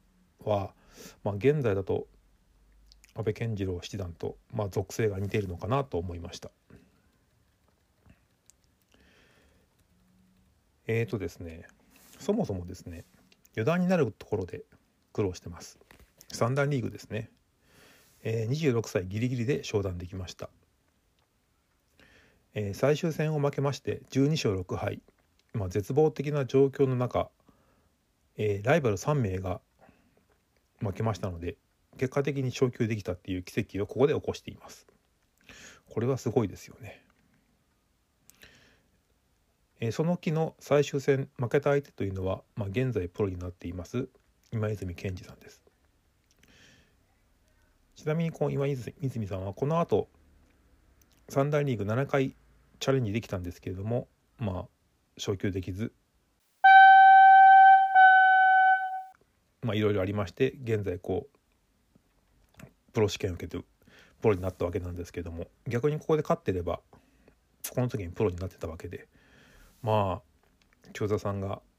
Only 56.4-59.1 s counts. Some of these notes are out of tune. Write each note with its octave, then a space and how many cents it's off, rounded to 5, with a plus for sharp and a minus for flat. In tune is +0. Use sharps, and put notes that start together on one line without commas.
G5 -30
F#5 +40